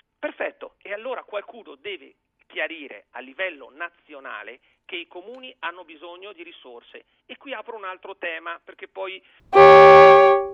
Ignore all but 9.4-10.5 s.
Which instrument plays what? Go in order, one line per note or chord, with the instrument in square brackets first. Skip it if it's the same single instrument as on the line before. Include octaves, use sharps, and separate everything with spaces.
[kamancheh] G4 C#5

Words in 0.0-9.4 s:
Perfetto, e allora qualcuno deve chiarire a livello nazionale che i comuni hanno bisogno di risorse. E qui apro un altro tema, perché poi